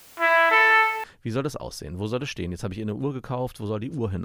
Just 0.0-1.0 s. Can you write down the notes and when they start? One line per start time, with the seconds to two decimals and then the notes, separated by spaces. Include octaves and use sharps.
0.20 E4
0.51 A4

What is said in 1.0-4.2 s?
Wie soll das aussehen? Wo soll das stehen? Jetzt habe ich eine Uhr gekauft. Wo soll die Uhr hin?